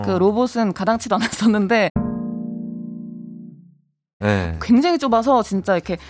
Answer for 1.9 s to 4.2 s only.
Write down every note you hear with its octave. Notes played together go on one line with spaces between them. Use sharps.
D3 F3 G#3 A#3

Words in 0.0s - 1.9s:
그 로봇은 가당치도 않았었는데